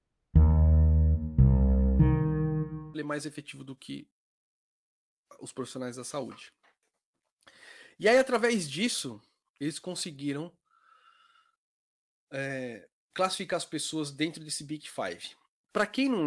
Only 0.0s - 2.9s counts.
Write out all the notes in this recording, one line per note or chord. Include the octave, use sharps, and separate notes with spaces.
D#2
C2
D#3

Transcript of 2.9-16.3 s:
ele é mais efetivo do que os profissionais da saúde. E aí, através disso, eles conseguiram é, classificar as pessoas dentro desse Big Five. Para quem não